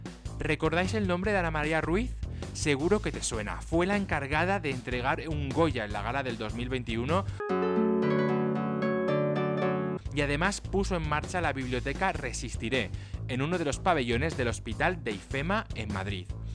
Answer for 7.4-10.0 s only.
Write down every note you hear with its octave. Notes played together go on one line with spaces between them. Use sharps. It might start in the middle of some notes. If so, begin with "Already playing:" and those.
Already playing: G#4
F#2
A4
A3
D3 B4
C#5
B4
F#2
F#2
A3 C#5
D3 D5
F#2 D5
F#2 C#5 D5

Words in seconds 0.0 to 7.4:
¿Recordáis el nombre de Ana María Ruiz? Seguro que te suena. Fue la encargada de entregar un Goya en la gala del 2021